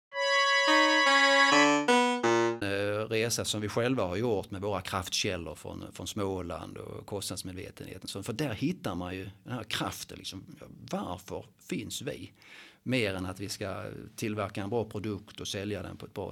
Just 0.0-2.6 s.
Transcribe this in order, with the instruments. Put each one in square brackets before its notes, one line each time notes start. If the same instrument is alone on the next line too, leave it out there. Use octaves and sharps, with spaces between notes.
[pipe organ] C#5 B5
[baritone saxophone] D#4
C#4
D3
B3
A#2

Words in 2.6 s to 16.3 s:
eh, resa som vi själva har gjort med våra kraftkällor från, från Småland och kostnadsmedvetenheten. Så för där hittar man ju den här kraften. Liksom, varför finns vi? Mer än att vi ska tillverka en bra produkt och sälja den på ett bra